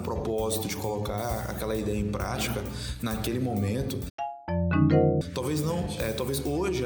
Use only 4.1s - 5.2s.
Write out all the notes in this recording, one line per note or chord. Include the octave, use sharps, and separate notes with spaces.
F5 G#5
F2 F3 D5
D3 D#3 G#3 C#4 D#4
F4 A#4 C5 D#5 F#5